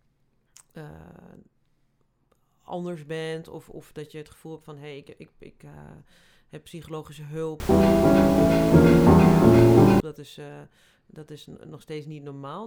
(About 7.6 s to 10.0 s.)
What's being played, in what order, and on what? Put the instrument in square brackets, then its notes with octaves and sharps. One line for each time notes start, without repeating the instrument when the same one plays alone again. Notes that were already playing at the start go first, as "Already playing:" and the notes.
[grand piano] E2 E3 G3
D3 G3 C#4 E4 G4
E3 A3 C#4
E2 D3 F3 A#3 C#4
E2 E3 G3 D4
A#2 A3 C#4 F4
D3 G3 C#4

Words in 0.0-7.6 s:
eh, anders bent? Of, of dat je het gevoel hebt van: hé, hey, ik, ik, ik eh, heb psychologische hulp.